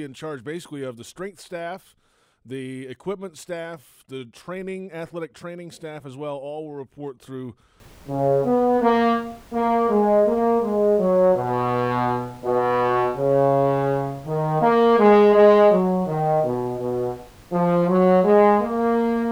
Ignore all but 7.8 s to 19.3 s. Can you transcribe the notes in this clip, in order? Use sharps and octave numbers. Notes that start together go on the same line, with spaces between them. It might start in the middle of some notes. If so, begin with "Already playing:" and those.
C#3
B3
A#3
A#3
G#3
A#3
G#3
F#3
B2
B2
C#3
D#3
A#3
G#3
G#3
F#3
D#3
B2
B2
F3
F#3
G#3
A#3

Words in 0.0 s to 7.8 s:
in charge basically of the strength staff. The equipment staff, the training, athletic training staff as well, all will report through